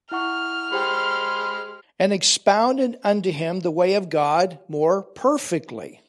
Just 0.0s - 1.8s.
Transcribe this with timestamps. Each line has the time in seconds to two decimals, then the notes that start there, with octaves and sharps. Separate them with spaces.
0.12 E4 F#5 C#6 F6
0.72 G#3 G4 C5 G5 B5 C6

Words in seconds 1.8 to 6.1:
and expounded unto him the way of God more perfectly.